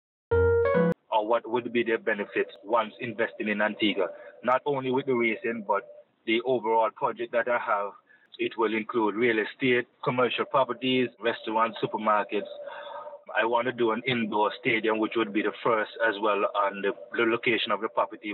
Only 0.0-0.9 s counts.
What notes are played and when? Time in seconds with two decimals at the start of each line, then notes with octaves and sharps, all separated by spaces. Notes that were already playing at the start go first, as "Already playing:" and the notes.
0.31 F2 A#4
0.65 C#5
0.74 F3 G#3 B4